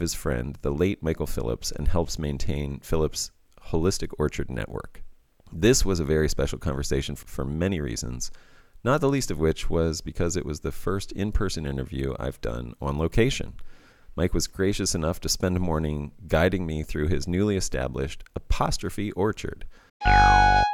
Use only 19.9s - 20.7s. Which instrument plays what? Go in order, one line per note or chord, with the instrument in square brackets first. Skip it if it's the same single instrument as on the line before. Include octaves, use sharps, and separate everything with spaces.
[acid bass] G1 [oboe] F#5 [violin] G#5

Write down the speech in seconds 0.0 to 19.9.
his friend, the late Michael Phillips, and helps maintain Phillips' holistic orchard network. This was a very special conversation for many reasons, not the least of which was because it was the first in person interview I've done on location. Mike was gracious enough to spend a morning guiding me through his newly established apostrophe orchard.